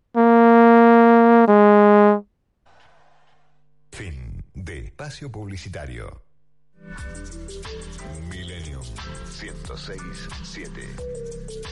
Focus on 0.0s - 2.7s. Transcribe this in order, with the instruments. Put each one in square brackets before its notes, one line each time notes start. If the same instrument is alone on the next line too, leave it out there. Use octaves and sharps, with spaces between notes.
[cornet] A#3
G#3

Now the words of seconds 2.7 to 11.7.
Fin de espacio publicitario. Millennium 1067.